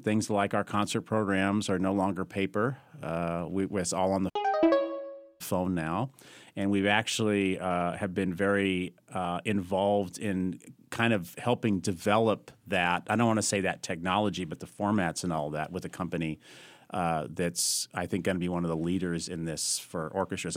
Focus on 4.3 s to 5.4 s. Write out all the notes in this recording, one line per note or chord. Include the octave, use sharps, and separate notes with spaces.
G#4
G5
D#5
E4
C#5